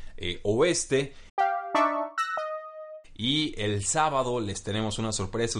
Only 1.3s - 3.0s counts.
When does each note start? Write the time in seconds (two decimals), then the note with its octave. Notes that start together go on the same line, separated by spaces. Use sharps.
1.38 G4 F5
1.74 D4 D#4 D5 E5 C#6
2.18 E6 F#6 A#6
2.37 D#5